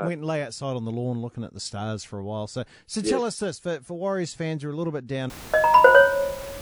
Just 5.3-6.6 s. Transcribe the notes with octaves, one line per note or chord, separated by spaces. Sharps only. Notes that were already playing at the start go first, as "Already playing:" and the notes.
D#5
A#5
B5
C5
C#5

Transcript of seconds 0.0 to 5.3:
went and lay outside on the lawn looking at the stars for a while. So, so tell us this for, for Warriors fans who are a little bit down